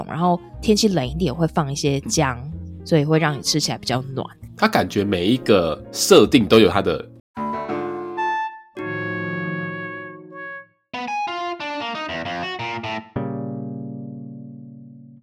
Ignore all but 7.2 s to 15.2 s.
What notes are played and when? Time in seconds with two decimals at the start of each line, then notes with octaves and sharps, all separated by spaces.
7.37 D2 B5
7.53 D2 A3
7.68 G#2 D3 F4
8.18 A5
8.77 A2 D#3 F3 D#4 F#4 C#5
10.31 C#5
10.94 B3
11.08 G#5
11.28 F4
11.60 D4
11.81 A#3
11.95 D#4
12.09 E2
12.25 F2
12.43 F#4
12.59 A#2
12.84 A2
13.16 A#2 C#3 G3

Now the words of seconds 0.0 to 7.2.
然后天气冷一点会放一些姜，所以会让你吃起来比较暖。他感觉每一个设定都有它的